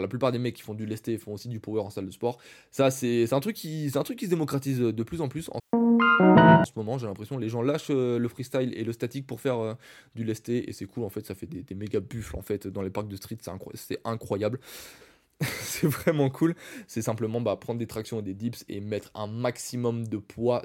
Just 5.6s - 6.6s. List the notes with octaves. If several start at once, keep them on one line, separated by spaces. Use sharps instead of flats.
A#3
C6 D#6 F6
F#3 D#4
D2 A2 E3 E4 A#5 F#6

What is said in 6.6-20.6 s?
ce moment. J'ai l'impression les gens lâchent euh, le freestyle et le statique pour faire euh, du lesté. Et c'est cool, en fait. Ça fait des, méga buffles, en fait, dans les parcs de street. C'est incroyable. c'est vraiment cool. C'est simplement bah, prendre des tractions et des dips et mettre un maximum de poids